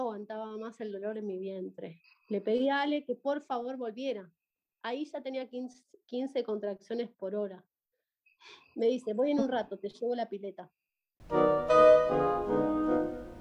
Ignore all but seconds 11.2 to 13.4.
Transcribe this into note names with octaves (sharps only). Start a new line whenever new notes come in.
D#3 F#3 B3 A#4 D5
D#3 A#3 B4 D#5
D3 F3 B3 F4 G#4
D3 G#3 B3 D#4
A#2 F3 B3